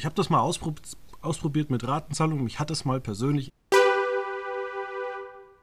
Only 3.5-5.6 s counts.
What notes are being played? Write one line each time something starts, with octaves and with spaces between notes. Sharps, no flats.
G4 B4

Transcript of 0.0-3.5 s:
Ich habe das mal ausprobiert ausprobiert mit Ratenzahlung. Mich hat es mal persönlich